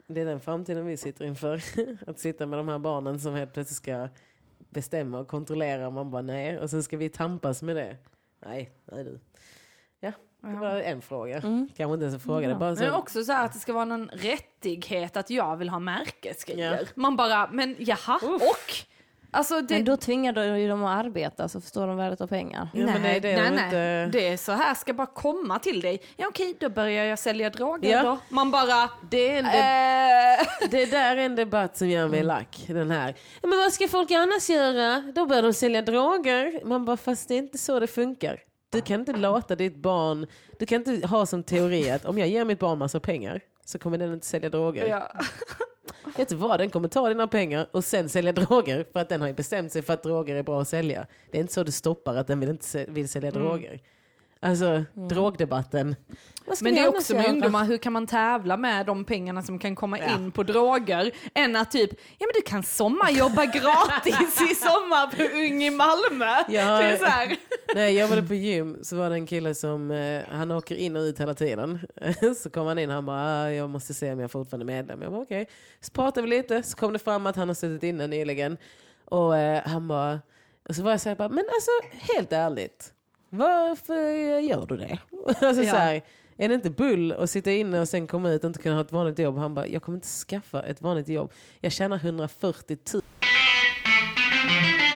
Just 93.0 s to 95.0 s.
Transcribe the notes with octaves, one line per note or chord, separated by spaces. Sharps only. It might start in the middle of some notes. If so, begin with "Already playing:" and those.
B3
C4
B3
A3
B3
C4
F3
E4
D4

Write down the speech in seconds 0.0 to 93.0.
Det är den framtiden vi sitter inför. Att sitta med de här barnen som helt plötsligt ska bestämma och kontrollera. Och man bara nej. Och sen ska vi tampas med det. Nej, nej du. Det var en fråga. Kanske inte ens en fråga. Det är bara så. Men också så här att det ska vara någon rättighet att jag vill ha märkesgrejer. Ja. Man bara, men jaha, och? Alltså det, Men då tvingar du ju dem att arbeta så förstår de värdet av pengar. Ja, men nej, det nej, de nej. inte- Det är så här ska bara komma till dig. Ja okej, då börjar jag sälja droger Ja. då. Man bara, Det är, en de- eh, det där är en debatt som gör mig lack. Den här. "Ja, Men vad ska folk annars göra? Då börjar de sälja droger. Man bara, fast det är inte så det funkar. Du kan inte låta ditt barn, du kan inte ha som teori att om jag ger mitt barn massa pengar så kommer den inte sälja droger. ja. Vet du vad, den kommer ta dina pengar och sen sälja droger för att den har bestämt sig för att droger är bra att sälja. Det är inte så du stoppar att den vill inte vill sälja droger. Alltså, drogdebatten. Vad ska Men det är också med ungdomar, hur kan man tävla med de pengarna som kan komma Ja. in på droger? Än att typ, ja men du kan sommarjobba gratis i sommar på Ung i Malmö. Ja. Det är så här. När jag jobbade på gym så var det en kille som, eh, han åker in och ut hela tiden. så kom han in han bara, ah, jag måste se om jag fortfarande är medlem. Jag bara okej. Så pratade vi lite, så kom det fram att han har suttit inne nyligen. Och eh, han bara, och så var jag så här, bara, men alltså helt ärligt, varför gör du det? alltså Ja. så här, är det inte bull att sitta inne och sen komma ut och inte kunna ha ett vanligt jobb? Han bara, jag kommer inte skaffa ett vanligt jobb. Jag tjänar 140